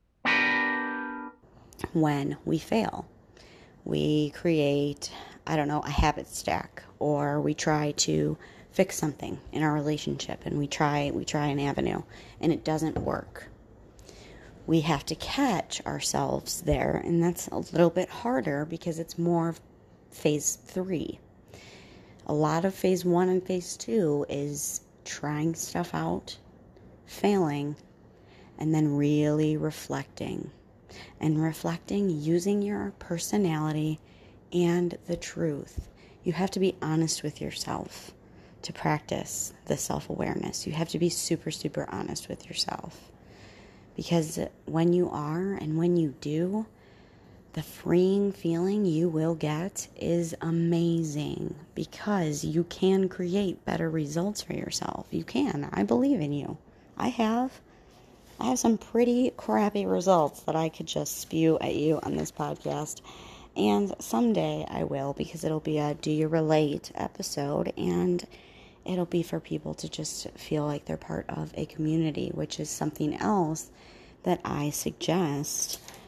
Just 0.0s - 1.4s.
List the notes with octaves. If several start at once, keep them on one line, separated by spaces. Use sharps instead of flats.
B3 D4 G4 A#4 B4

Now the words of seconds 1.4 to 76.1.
when we fail. We create, I don't know, a habit stack, or we try to fix something in our relationship and we try we try an avenue and it doesn't work. We have to catch ourselves there and that's a little bit harder because it's more phase 3 a lot of phase 1 and phase 2 is trying stuff out failing and then really reflecting and reflecting using your personality and the truth. You have to be honest with yourself to practice the self awareness. You have to be super, super honest with yourself. Because when you are and when you do, the freeing feeling you will get is amazing because you can create better results for yourself. You can. I believe in you. I have. I have some pretty crappy results that I could just spew at you on this podcast. And someday I will because it'll be a Do You Relate episode. And it'll be for people to just feel like they're part of a community, which is something else that I suggest